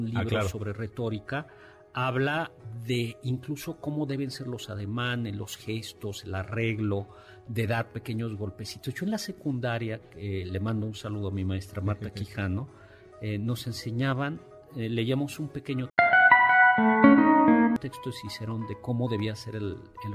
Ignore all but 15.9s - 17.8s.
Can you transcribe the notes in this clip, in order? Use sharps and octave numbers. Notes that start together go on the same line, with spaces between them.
F5
F#5
B5
F#5
A3
C#4
D#4
A#3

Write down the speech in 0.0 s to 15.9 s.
libro claro. sobre retórica, habla de incluso cómo deben ser los ademanes, los gestos, el arreglo, de dar pequeños golpecitos. Yo en la secundaria, eh, le mando un saludo a mi maestra Marta Quijano, eh, nos enseñaban, eh, leíamos un pequeño